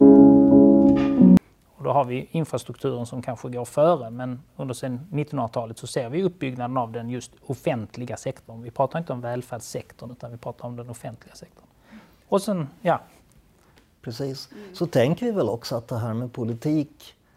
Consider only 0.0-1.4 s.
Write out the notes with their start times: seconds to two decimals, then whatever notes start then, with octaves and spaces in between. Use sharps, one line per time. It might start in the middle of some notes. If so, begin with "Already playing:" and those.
Already playing: C#3 G#3 C#4 E4
0.17 C#3
0.51 G#3 C#4 E4
0.84 C#3
1.18 F#3 B3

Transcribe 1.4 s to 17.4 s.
Och då har vi infrastrukturen som kanske går före men under 1900-talet så ser vi uppbyggnaden av den just offentliga sektorn. Vi pratar inte om välfärdssektorn utan vi pratar om den offentliga sektorn. Och sen, ja. Precis. Så tänker vi väl också att det här med politik